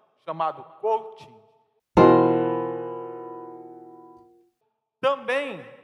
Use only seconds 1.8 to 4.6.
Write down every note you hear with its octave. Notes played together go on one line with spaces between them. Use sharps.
B2 E3 F4 A#4 C5